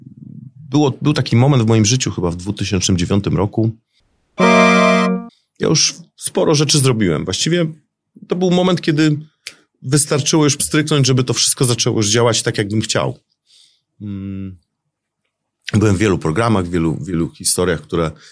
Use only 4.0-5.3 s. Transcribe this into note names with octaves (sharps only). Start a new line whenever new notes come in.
F#3 A#3 A#4 D#5 E5 C6 D6